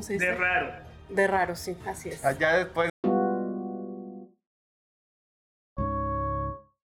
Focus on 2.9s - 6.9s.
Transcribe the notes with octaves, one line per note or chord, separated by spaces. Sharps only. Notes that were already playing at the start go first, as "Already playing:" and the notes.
G3 G#3 B3 F4 F#4
C#2 G#2 C#3 C#5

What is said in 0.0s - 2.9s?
se dice? De raro. De raro, sí, así es. Ah, Ya después